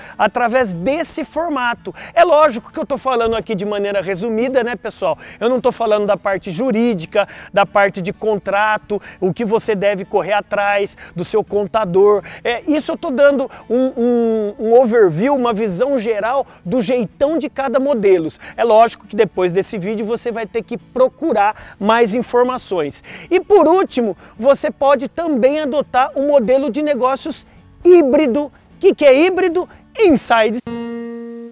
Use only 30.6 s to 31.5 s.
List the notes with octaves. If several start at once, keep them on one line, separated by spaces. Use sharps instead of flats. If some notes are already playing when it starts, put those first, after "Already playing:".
A#3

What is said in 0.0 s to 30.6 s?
através desse formato. É lógico que eu estou falando aqui de maneira resumida, né, pessoal? Eu não estou falando da parte jurídica, da parte de contrato, o que você deve correr atrás, do seu contador. É, isso eu estou dando um, um, um overview, uma visão geral do jeitão de cada modelo. É lógico que depois desse vídeo vídeo você vai ter que procurar mais informações. E por último, você pode também adotar um modelo de negócios híbrido. O que, que é híbrido? Inside